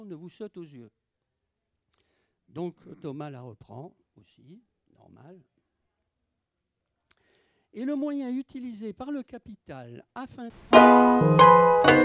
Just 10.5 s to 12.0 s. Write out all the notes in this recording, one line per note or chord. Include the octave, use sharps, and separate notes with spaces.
B3 F4 G#4 B4 D#5
D#3 F3
B4 G#5 B5 C6
C#3 B3 D#4 F#4 C5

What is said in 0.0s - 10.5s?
ne vous saute aux yeux. Donc Thomas la reprend aussi, normal. Et le moyen utilisé par le capital afin